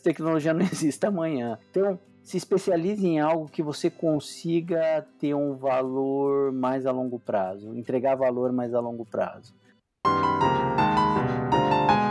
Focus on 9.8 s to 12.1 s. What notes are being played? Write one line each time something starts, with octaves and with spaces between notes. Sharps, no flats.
F#2 D#3 G3 B3 C6
B5
C#2 C3 F3 A#3 A#5
D#2 D#3 G#3 A5
B5
C#2 B2 G3
D2 D3 G3 C4 F4 A#5
A5
B2 G#3 G#5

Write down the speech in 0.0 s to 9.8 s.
tecnologia não exista amanhã. Então, se especialize em algo que você consiga ter um valor mais a longo prazo, entregar valor mais a longo prazo.